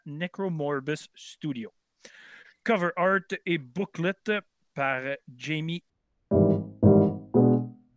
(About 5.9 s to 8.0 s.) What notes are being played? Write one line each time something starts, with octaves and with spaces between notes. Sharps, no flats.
G#1 G#2 E3 G3
G#1 G#2 E3 G3
B2 G#3 B3 D4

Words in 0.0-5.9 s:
Necromorbus Studio. Cover art et booklet par Jamie